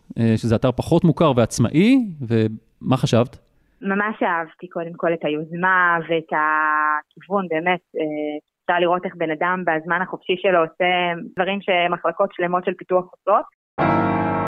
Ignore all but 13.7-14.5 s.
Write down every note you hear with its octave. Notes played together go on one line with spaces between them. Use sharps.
G#1 F#2 D#3 A#3 E4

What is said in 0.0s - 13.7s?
אה, שזה אתר פחות מוכר ועצמאי, ומה חשבת? ממש אהבתי קודם כל את היוזמה ואת הכיוון, באמת, אה, אפשר לראות איך בן אדם בזמן החופשי שלו עושה דברים שמחלקות שלמות של פיתוח עושות.